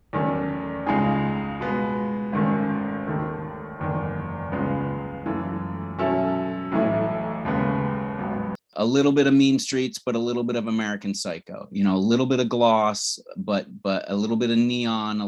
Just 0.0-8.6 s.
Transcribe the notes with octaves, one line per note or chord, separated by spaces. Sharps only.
E2 D#3 F#3 A3 C#4
C#2 C#3 G#3 D#4 G#4
B2 G#3 B3
G#1 G#2 D#3 A3 C#4
D#2 D#3 A3
F#1 E2 D#3
C#2 C#3 G#3 B3
F#2 E3 A3
B2 F#3 C#4 E4 A4
B1 A2 E3 A3 E4
D#2 C#3 G#3 B3
A1 G#2 F#3 B3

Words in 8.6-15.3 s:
A little bit of Mean Streets, but a little bit of American Psycho. You know, a little bit of gloss, but but a little bit of neon, a